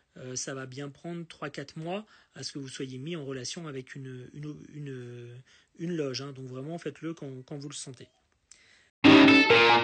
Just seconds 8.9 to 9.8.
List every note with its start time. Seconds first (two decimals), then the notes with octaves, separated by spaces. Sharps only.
9.05 A2 D#3 C#4 D#4 G4
9.28 A4
9.50 A#2 A#4
9.70 G#5